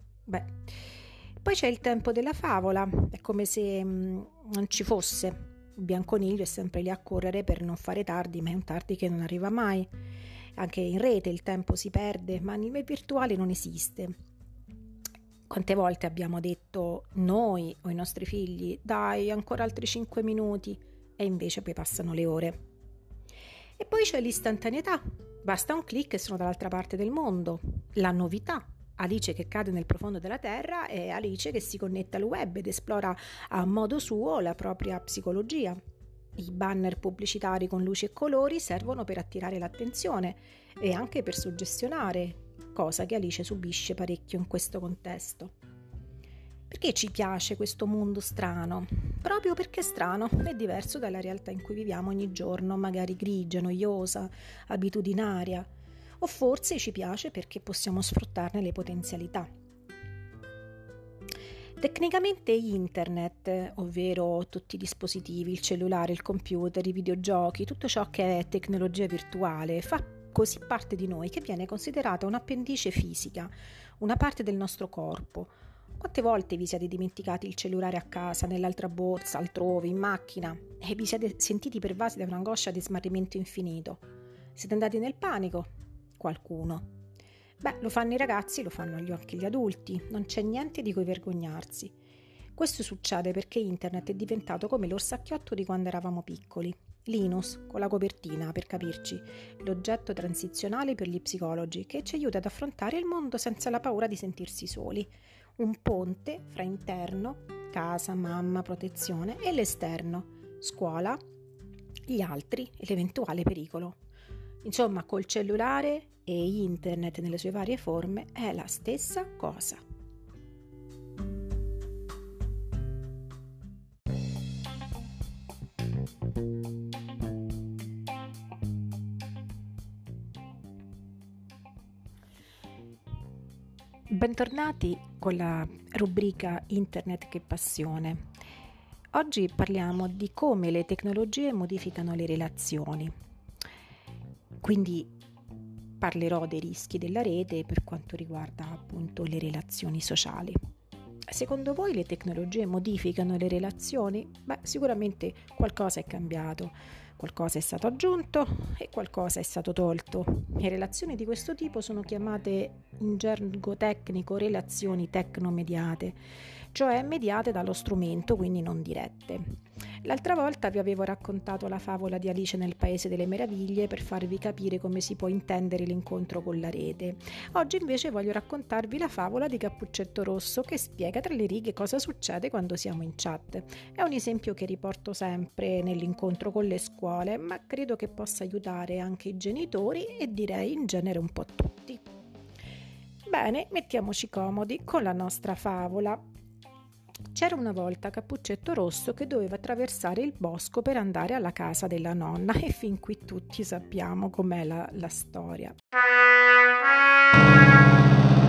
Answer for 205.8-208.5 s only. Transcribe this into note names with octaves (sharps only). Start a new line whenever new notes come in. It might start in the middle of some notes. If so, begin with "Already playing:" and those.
B3
C#4
C2 D3